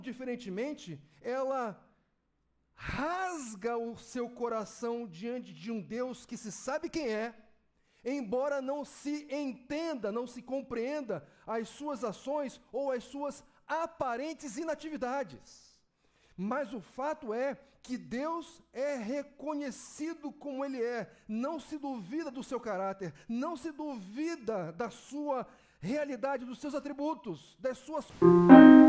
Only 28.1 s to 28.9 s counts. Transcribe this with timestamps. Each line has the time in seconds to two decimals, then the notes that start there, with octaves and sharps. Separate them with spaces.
28.22 F3
28.49 C4 D#4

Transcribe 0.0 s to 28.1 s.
diferentemente, ela rasga o seu coração diante de um Deus que se sabe quem é, embora não se entenda, não se compreenda as suas ações ou as suas aparentes inatividades. Mas o fato é que Deus é reconhecido como Ele é, não se duvida do seu caráter, não se duvida da sua realidade, dos seus atributos, das suas